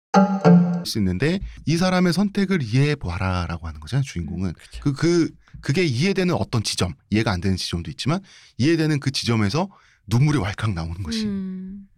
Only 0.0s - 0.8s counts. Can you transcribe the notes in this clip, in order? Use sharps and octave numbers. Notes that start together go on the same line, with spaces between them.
G3 G4 G#4
D3 F3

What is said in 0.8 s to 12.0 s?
수 있는데 이 사람의 선택을 이해해 보아라라고 하는 거잖아요. 주인공은 그렇죠. 그그 그게 이해되는 어떤 지점, 이해가 안 되는 지점도 있지만 이해되는 그 지점에서 눈물이 왈칵 나오는 것이 음.